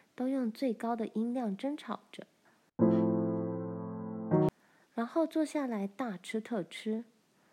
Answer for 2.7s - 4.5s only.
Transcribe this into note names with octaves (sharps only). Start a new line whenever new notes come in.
A2 F3 A3 C4 E4
D#3 F#3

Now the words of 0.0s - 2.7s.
都用最高的音量争吵着，